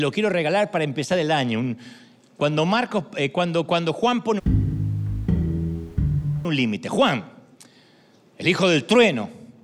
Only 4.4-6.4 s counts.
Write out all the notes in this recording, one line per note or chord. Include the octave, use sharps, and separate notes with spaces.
G#1
E2
D3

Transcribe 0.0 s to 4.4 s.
lo quiero regalar para empezar el año. cuando, Marcos, eh, cuando, cuando Juan pone